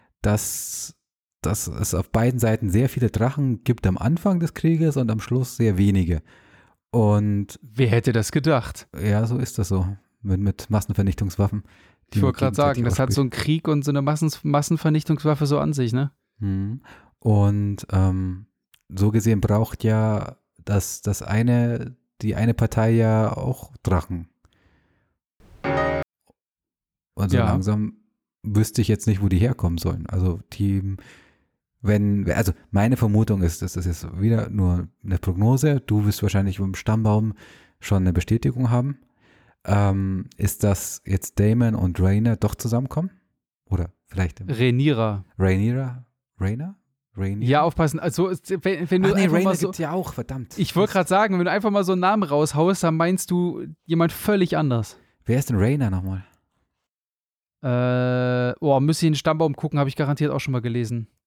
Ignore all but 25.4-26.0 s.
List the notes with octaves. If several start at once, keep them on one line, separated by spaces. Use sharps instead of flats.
D#2 C#3 F#3
D#5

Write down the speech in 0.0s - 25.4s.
dass, dass es auf beiden Seiten sehr viele Drachen gibt am Anfang des Krieges und am Schluss sehr wenige. Und Wer hätte das gedacht? ja, so ist das so. Mit, mit Massenvernichtungswaffen. Ich wollte gerade sagen, das hat so ein Krieg und so eine Massen Massenvernichtungswaffe so an sich, ne? Mhm. Und ähm, so gesehen braucht ja das, das eine, die eine Partei ja auch Drachen.